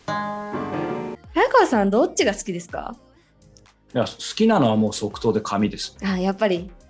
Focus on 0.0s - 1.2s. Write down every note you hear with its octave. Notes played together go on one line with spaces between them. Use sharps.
G#3
E2 G2 D3
D3 D#3 F3
D3 F#3 A#3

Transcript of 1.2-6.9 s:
早川さんどっちが好きですか？いや好きなのはもう即答で紙です。あやっぱり